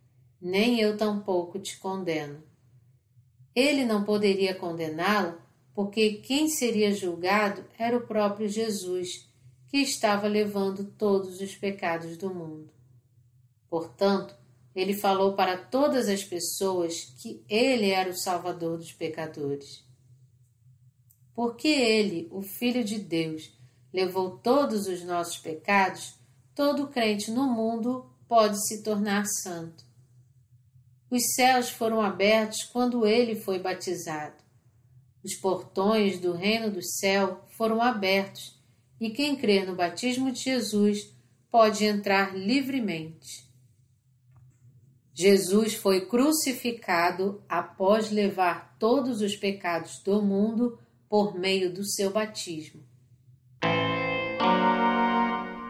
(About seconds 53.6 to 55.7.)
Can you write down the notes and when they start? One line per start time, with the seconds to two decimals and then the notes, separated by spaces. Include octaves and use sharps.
53.63 A1 E3 C5
54.40 F#3 A#3 D4 F#5 C6 D6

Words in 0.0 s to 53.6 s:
Nem eu tampouco te condeno. Ele não poderia condená-la porque quem seria julgado era o próprio Jesus, que estava levando todos os pecados do mundo. Portanto, ele falou para todas as pessoas que ele era o Salvador dos pecadores. Porque ele, o Filho de Deus, levou todos os nossos pecados, todo crente no mundo pode se tornar santo. Os céus foram abertos quando ele foi batizado. Os portões do reino do céu foram abertos e quem crê no batismo de Jesus pode entrar livremente. Jesus foi crucificado após levar todos os pecados do mundo por meio do seu batismo.